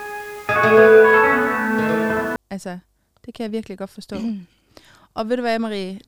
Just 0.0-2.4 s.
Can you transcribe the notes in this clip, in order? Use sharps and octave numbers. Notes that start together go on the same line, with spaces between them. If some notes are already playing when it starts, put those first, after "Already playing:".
Already playing: G#4
G#3 G#4
F#4
A3 G#4
B3 B4
C#5
A4
C#4
B3
A3
D#3
E3
A3
B3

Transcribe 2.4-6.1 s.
Altså, det kan jeg virkelig godt forstå. Og ved du hvad, Marie?